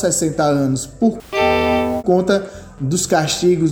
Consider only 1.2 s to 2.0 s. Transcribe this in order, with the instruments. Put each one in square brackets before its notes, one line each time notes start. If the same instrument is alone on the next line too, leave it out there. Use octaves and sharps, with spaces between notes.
[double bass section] G#1 E2 B3 [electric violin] G4 A4 [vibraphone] D#5 G5